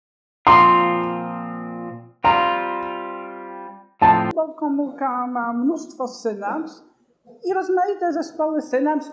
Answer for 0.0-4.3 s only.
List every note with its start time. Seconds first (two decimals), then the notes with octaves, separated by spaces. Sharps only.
0.47 A#2 F3 C4 F4 C6
2.24 G3 C4 F4 A#5
4.01 A2 F3 C4 A5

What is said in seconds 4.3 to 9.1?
bo komórka ma mnóstwo synaps i rozmaite zespoły synaps